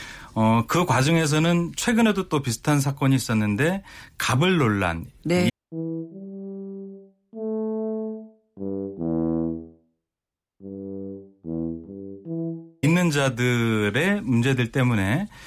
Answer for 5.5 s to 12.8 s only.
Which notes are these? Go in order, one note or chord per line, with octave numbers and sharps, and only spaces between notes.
E3
G3
A3
G2
E2
G2
E2
G2
E3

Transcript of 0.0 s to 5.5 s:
어, 그 과정에서는 최근에도 또 비슷한 사건이 있었는데 갑을 논란, 네.